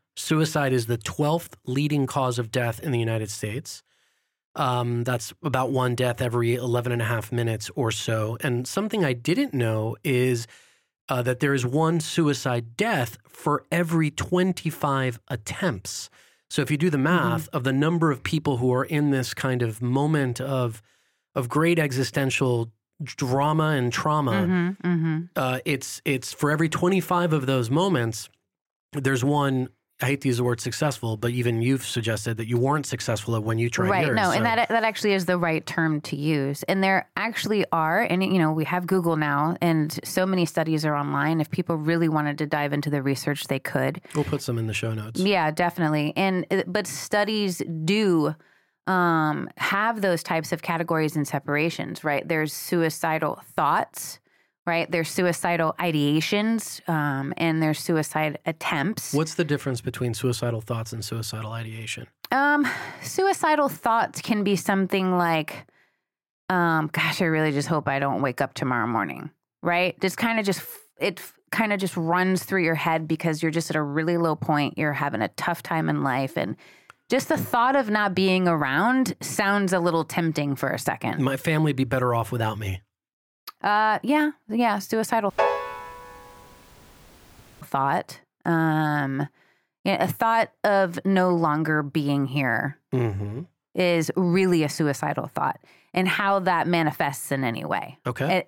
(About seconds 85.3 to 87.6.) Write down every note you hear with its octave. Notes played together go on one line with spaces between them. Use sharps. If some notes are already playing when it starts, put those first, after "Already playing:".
G#4 B4 C#5 E5 G#5 A5